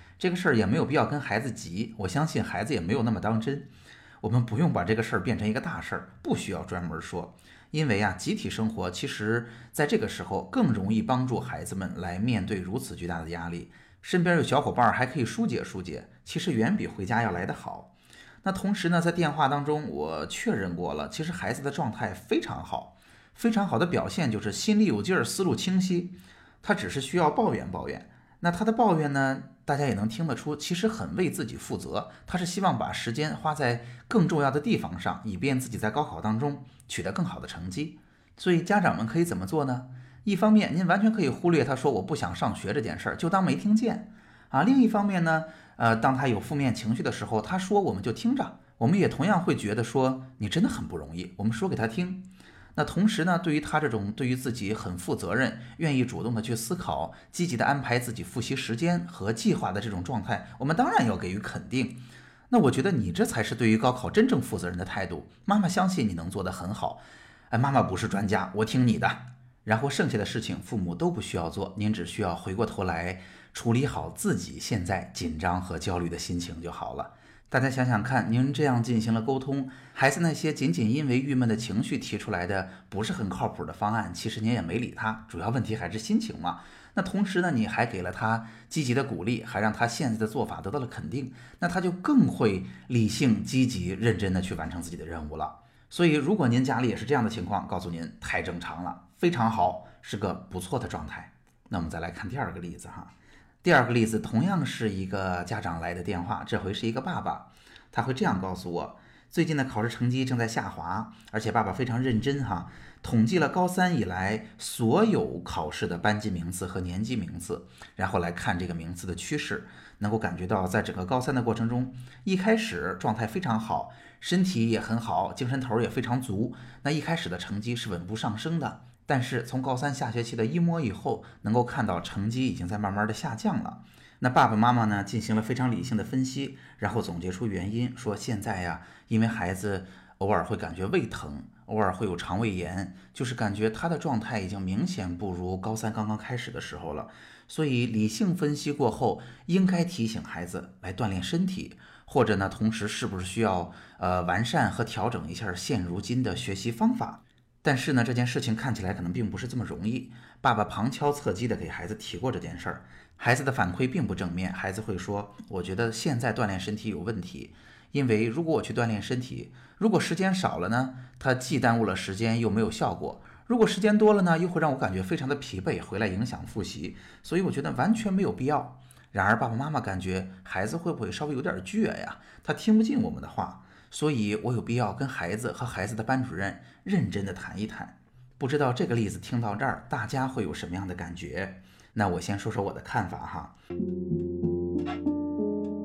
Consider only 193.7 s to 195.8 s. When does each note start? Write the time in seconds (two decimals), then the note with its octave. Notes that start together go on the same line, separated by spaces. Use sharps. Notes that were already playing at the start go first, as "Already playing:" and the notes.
Already playing: F2
193.79 F#3
194.11 F2
194.43 F2
194.75 D4
195.06 D4
195.38 G#3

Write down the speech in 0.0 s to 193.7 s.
这个事儿也没有必要跟孩子急，我相信孩子也没有那么当真，我们不用把这个事儿变成一个大事儿，不需要专门说，因为啊，集体生活其实在这个时候更容易帮助孩子们来面对如此巨大的压力，身边有小伙伴还可以疏解疏解，其实远比回家要来得好。那同时呢，在电话当中我确认过了，其实孩子的状态非常好，非常好的表现就是心里有劲儿，思路清晰。他只是需要抱怨抱怨，那他的抱怨呢？大家也能听得出，其实很为自己负责。他是希望把时间花在更重要的地方上，以便自己在高考当中取得更好的成绩。所以家长们可以怎么做呢？一方面，您完全可以忽略他说我不想上学这件事儿，就当没听见啊。另一方面呢，呃，当他有负面情绪的时候，他说我们就听着，我们也同样会觉得说你真的很不容易，我们说给他听。那同时呢，对于他这种对于自己很负责任、愿意主动的去思考、积极的安排自己复习时间和计划的这种状态，我们当然要给予肯定。那我觉得你这才是对于高考真正负责任的态度。妈妈相信你能做得很好。哎，妈妈不是专家，我听你的。然后剩下的事情父母都不需要做，您只需要回过头来处理好自己现在紧张和焦虑的心情就好了。大家想想看，您这样进行了沟通，孩子那些仅仅因为郁闷的情绪提出来的不是很靠谱的方案，其实您也没理他，主要问题还是心情嘛。那同时呢，你还给了他积极的鼓励，还让他现在的做法得到了肯定，那他就更会理性、积极、认真的去完成自己的任务了。所以，如果您家里也是这样的情况，告诉您太正常了，非常好，是个不错的状态。那我们再来看第二个例子哈。第二个例子同样是一个家长来的电话，这回是一个爸爸，他会这样告诉我：最近的考试成绩正在下滑，而且爸爸非常认真哈，统计了高三以来所有考试的班级名次和年级名次，然后来看这个名次的趋势，能够感觉到在整个高三的过程中，一开始状态非常好，身体也很好，精神头也非常足，那一开始的成绩是稳步上升的。但是从高三下学期的一模以后，能够看到成绩已经在慢慢的下降了。那爸爸妈妈呢，进行了非常理性的分析，然后总结出原因，说现在呀，因为孩子偶尔会感觉胃疼，偶尔会有肠胃炎，就是感觉他的状态已经明显不如高三刚刚开始的时候了。所以理性分析过后，应该提醒孩子来锻炼身体，或者呢，同时是不是需要呃完善和调整一下现如今的学习方法？但是呢，这件事情看起来可能并不是这么容易。爸爸旁敲侧击地给孩子提过这件事儿，孩子的反馈并不正面。孩子会说：“我觉得现在锻炼身体有问题，因为如果我去锻炼身体，如果时间少了呢，他既耽误了时间，又没有效果；如果时间多了呢，又会让我感觉非常的疲惫，回来影响复习。所以我觉得完全没有必要。”然而，爸爸妈妈感觉孩子会不会稍微有点倔呀？他听不进我们的话。所以，我有必要跟孩子和孩子的班主任认真的谈一谈。不知道这个例子听到这儿，大家会有什么样的感觉？那我先说说我的看法哈。